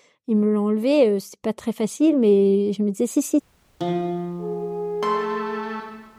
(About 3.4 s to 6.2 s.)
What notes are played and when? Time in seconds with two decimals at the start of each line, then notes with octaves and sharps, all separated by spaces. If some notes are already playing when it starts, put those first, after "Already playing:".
3.81 F3
4.41 G#4
5.03 A3 C6